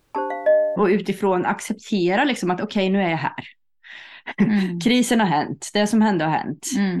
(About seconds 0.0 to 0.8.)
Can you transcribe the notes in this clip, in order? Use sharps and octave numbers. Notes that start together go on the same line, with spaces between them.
D4 G4 C5 A5
F5
D#5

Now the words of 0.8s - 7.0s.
Och utifrån acceptera liksom att okej, okay, nu är jag här. Mm. Krisen har hänt, det som hände har hänt. Mm.